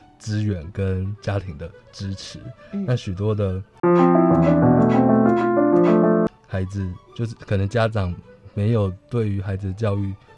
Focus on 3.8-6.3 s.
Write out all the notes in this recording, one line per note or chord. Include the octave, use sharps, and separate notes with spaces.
F3
C4
E4
E2
D4
B2
A3
C4
A3
F4
F4
D4
F3
A3
A3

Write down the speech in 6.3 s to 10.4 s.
孩子就是可能家长没有对于孩子教育